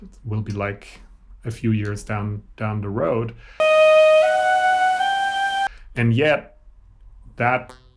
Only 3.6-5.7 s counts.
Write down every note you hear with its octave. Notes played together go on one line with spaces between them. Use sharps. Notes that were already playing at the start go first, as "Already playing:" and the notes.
Already playing: D#5
F#5
G5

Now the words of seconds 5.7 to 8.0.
and yet that